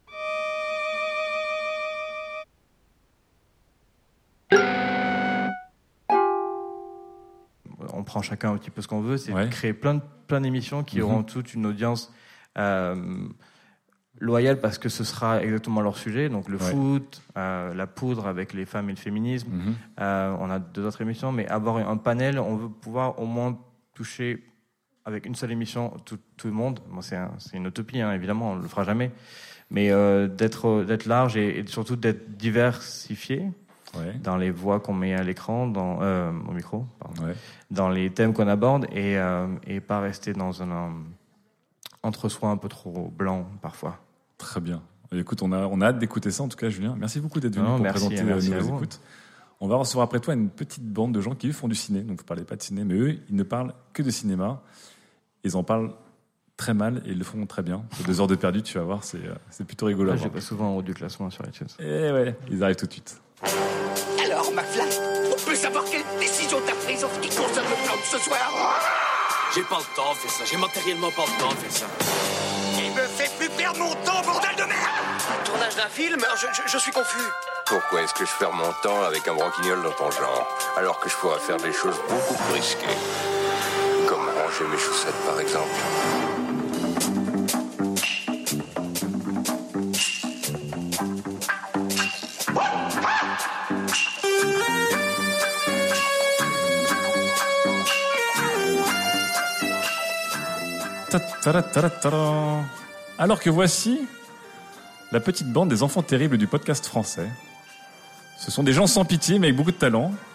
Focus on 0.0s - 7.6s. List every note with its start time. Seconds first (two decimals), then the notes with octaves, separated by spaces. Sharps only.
0.12 D#5 D6
4.52 G3 B3 C4 G4 G#4 F#5 F6
6.10 F4 G4 G#5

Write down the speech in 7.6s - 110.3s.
on prend chacun un petit peu ce qu'on veut, c'est Ouais. de créer plein de plein d'émissions qui Mhm. auront toute une audience euh, loyale parce que ce sera exactement leur sujet. Donc le Ouais. foot, euh, la poudre avec les femmes et le féminisme. Mhm. Euh, on a deux autres émissions, mais avoir un panel, on veut pouvoir au moins toucher avec une seule émission tout, tout le monde. Bon, c'est un- c'est une utopie, hein, évidemment, on le fera jamais. Mais euh, d'être d'être large et, et surtout d'être diversifié Ouais. dans les voix qu'on met à l'écran, dans euh, au micro, pardon, Ouais. dans les thèmes qu'on aborde et euh, et pas rester dans un, un entre-soi un peu trop blanc parfois. Très bien. Écoute, on a, on a hâte d'écouter ça en tout cas, Julien. Merci beaucoup d'être venu Non, pour merci, présenter merci euh, nos écoutes. On va recevoir après toi une petite bande de gens qui font du ciné. Donc vous parlez pas de ciné, mais eux, ils ne parlent que de cinéma. Ils en parlent très mal et ils le font très bien. C'est deux heures de perdu, tu vas voir, c'est euh, c'est plutôt rigolo. Là, vais pas souvent en haut du classement sur iTunes. Eh ouais, ils arrivent tout de suite. Alors, McFly, on peut savoir quelle décision t'as prise en ce qui concerne le plan de ce soir? J'ai pas le temps de faire ça. J'ai matériellement pas le temps de faire ça. Il me fait plus perdre mon temps, bordel de merde? Tournage d'un film? Je, je- je suis confus. Pourquoi est-ce que je perds mon temps avec un branquignol dans ton genre, alors que je pourrais faire des choses beaucoup plus risquées Comme ranger mes chaussettes, par exemple? Alors que voici la petite bande des enfants terribles du podcast français. Ce sont des gens sans pitié mais avec beaucoup de talent